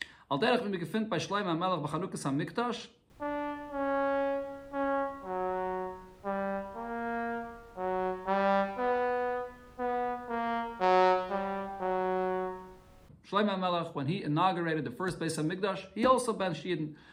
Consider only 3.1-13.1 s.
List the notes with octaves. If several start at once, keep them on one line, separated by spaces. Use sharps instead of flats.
D4
C#4
C#4
F#3
G3
A#3
F#3
G3
B3
B3
A#3
F#3
G3
F#3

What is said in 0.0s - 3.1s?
Al derech wenn wir gefunden bei Shlomo Melech b'Chanukas HaMikdash.